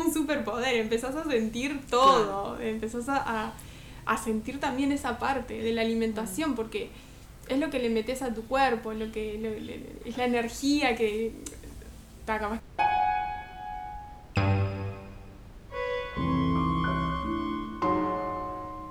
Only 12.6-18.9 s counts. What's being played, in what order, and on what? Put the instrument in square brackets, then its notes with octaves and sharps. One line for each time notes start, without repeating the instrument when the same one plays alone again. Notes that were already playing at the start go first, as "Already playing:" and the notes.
[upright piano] F#5 G#5
[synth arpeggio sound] G2 D#7
[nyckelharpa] B4 C#5
[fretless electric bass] C2 C3 E3 [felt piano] F2 A4 [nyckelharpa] C6 C#6
[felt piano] D#4 D6
C#5 F#6
A3 D4 E4
[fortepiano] G#2 F#3 [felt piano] C6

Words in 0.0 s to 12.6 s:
un superpoder, empezás a sentir todo, empezás a, a, a sentir también esa parte de la alimentación, porque es lo que le metes a tu cuerpo, lo que lo- le- es la energía que. Está capaz